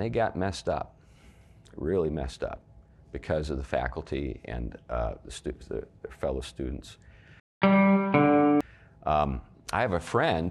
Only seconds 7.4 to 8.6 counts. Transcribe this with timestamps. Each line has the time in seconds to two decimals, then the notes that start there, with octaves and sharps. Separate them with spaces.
7.63 G3
8.14 D3